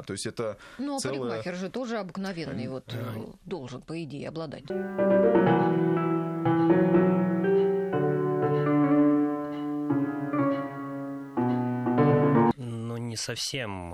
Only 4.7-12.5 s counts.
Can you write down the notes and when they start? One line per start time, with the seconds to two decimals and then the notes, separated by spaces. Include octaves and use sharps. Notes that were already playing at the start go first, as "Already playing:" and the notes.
Already playing: G3 F#4
4.98 G3
5.10 G3
5.23 A#3
5.35 F#3
5.46 E3 F#4
5.97 E4
6.45 E3
6.70 F#3
6.94 F#3 E4
7.44 G4
7.93 D3 F#4
8.42 D3
8.66 D4
8.84 C#4
8.91 D4
9.90 C#3
10.33 D4
10.38 C#3 C#4
11.37 B2
11.86 B2
11.98 D3
12.11 D3
12.23 C#3
12.35 A#2 A#3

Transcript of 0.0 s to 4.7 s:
То есть, это Ну, а целая... парикмахер же тоже обыкновенный, вот, э, должен, по идее, обладать.